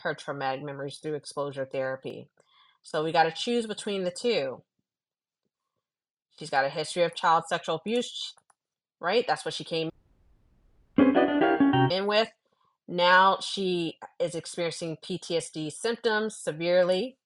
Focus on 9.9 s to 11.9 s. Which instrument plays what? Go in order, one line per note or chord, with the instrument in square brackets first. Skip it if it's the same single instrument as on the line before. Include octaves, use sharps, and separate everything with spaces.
[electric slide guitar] C4 C#4 G#4 B4 C5
D4 E4 F#4 B4 D5 D#5
D4
E4 G4 A#4 C#5 F5
C#4
C3 F#4 G5 A#5